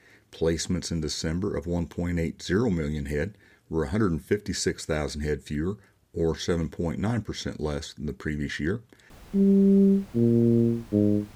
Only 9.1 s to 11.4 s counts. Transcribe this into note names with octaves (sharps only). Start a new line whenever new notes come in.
G3
A#2
G#2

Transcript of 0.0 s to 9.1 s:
Placements in December of 1.80 million head were 156,000 head fewer, or 7.9% less than the previous year,